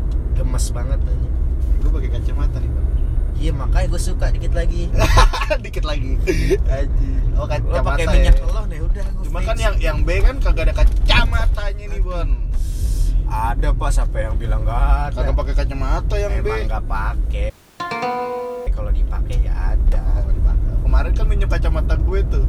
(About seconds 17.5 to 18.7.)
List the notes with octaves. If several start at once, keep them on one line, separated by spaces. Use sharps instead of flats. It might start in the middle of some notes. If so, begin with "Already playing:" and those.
F4
A#3
B3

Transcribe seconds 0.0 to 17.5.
gemes banget nanya. Gue pakai kacamata nih bang iya makanya gue suka dikit lagi. Dikit lagi. Aji. oh lo kacamata pakai ya. minyak telur nih udah gue cuma fix. kan yang yang B kan kagak ada kacamatanya nih bon. Ada pak. Siapa yang bilang nggak ada? Kagak pakai kacamata yang B. Emang nggak pakai.